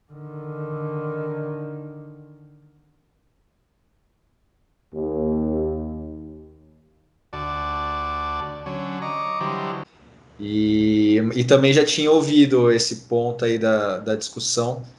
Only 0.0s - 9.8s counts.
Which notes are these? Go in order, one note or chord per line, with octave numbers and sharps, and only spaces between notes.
D3 D#3
D#2
D2 F#4 D5 A5
D3 F#3 C#4
D#5 A#5 C#6 D6
D3 E3 F#3 G3 C5